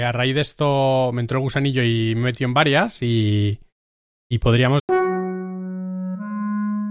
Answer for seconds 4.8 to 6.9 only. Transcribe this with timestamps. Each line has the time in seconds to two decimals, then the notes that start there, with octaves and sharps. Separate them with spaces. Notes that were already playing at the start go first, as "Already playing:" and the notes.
4.89 F#4
5.00 F#3
6.17 G#3